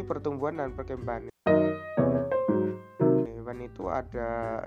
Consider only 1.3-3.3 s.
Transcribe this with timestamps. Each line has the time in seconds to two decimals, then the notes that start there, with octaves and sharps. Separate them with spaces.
1.46 F#2 D#3 F#3 D#5
1.97 E2 C3 E3 C#5
2.15 C#5
2.31 C5
2.48 G#2 F#3
3.00 C3 D#3 F#3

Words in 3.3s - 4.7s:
hewan itu ada